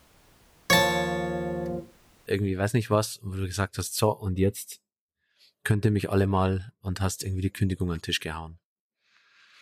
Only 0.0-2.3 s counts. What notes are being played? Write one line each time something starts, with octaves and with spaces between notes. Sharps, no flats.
D#2 F3 C#5 A5